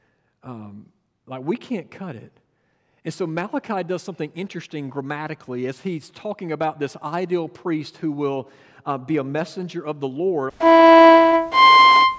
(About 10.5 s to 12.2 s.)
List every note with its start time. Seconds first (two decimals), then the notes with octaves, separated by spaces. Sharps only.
10.63 E4
11.54 C6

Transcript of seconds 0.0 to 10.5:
Um, like we can't cut it. And so Malachi does something interesting grammatically as he's talking about this ideal priest who will uh, be a messenger of the Lord.